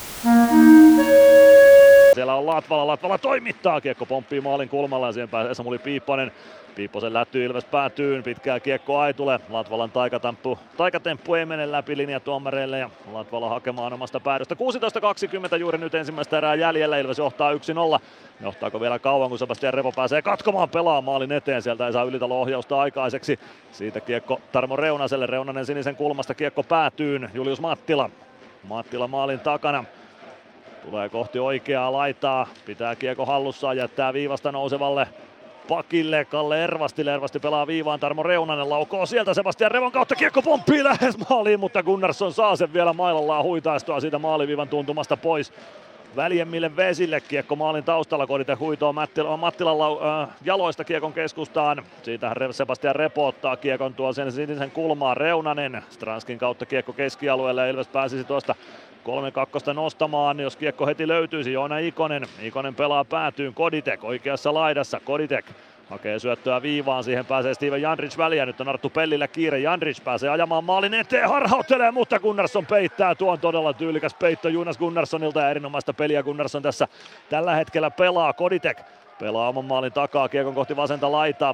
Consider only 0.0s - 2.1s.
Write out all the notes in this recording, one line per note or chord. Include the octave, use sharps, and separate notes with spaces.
A#3
D#4
C#5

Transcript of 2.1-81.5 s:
Siellä on Latvala, Latvala toimittaa. Kiekko pomppii maalin kulmalla ja siihen pääsee Samuli Piipponen Piipposen lätty Ilves päätyyn, pitkää kiekko Aitule. Latvalan taikatemppu, taikatemppu ei mene läpi linjatuomareille ja Latvala hakemaan omasta päädystä. 16.20 juuri nyt ensimmäistä erää jäljellä, Ilves johtaa 1-0. Johtaako vielä kauan, kun Sebastian Repo pääsee katkomaan pelaa maalin eteen. Sieltä ei saa ylitalo-ohjausta aikaiseksi. Siitä kiekko Tarmo Reunaselle. Reunanen sinisen kulmasta kiekko päätyyn. Julius Mattila. Mattila maalin takana. Tulee kohti oikeaa laitaa. Pitää kiekko hallussaan. Jättää viivasta nousevalle pakille Kalle Ervasti. Ervasti pelaa viivaan, Tarmo Reunanen laukoo sieltä Sebastian Revon kautta, kiekko pomppii lähes maaliin, mutta Gunnarsson saa sen vielä mailallaan huitaistua siitä maaliviivan tuntumasta pois. Väljemmille vesille kiekko maalin taustalla, Kodite huitoo Mattila, Mattilan äh, jaloista kiekon keskustaan. Siitähän Sebastian Repo ottaa kiekon tuo sen sinisen kulmaan Reunanen. Stranskin kautta kiekko keskialueelle ja Ilves pääsisi tuosta 3-2 nostamaan, jos kiekko heti löytyisi. Joona Ikonen, Ikonen pelaa päätyyn, Koditek oikeassa laidassa, Koditek Hakee syöttöä viivaan, siihen pääsee Steven Jandrich väliä. Nyt on Arttu Pellillä kiire. Jandrich pääsee ajamaan maalin eteen, harhauttelee, mutta Gunnarsson peittää. Tuo on todella tyylikäs peitto Jonas Gunnarssonilta ja erinomaista peliä Gunnarsson tässä tällä hetkellä pelaa. Koditek pelaa oman maalin takaa, kiekon kohti vasenta laitaa.